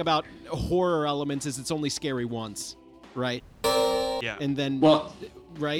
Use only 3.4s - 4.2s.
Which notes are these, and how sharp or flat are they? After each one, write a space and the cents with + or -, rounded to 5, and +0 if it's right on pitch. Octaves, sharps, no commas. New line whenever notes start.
C4 +0 A#4 +0 D5 -20